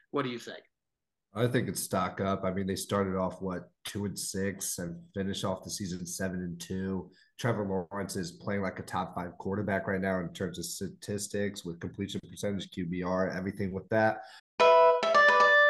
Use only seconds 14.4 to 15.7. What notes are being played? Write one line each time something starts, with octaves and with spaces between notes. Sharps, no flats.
B4 E5
E5
D5
B4
D5